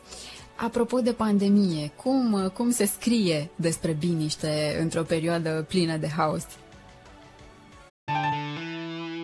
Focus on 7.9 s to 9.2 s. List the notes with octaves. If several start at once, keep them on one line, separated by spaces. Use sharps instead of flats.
D3 A5
G5
A5
D3
E3